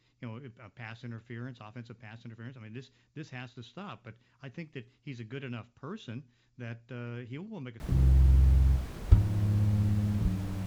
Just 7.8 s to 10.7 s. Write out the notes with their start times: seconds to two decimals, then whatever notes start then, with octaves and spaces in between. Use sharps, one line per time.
7.89 C2 F2
9.11 F2 G#2
10.21 G2 F#3